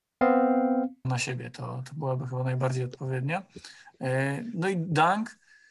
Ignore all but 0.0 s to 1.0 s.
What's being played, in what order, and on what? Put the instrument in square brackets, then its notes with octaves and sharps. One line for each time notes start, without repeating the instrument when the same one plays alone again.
[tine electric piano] B3 C4 F5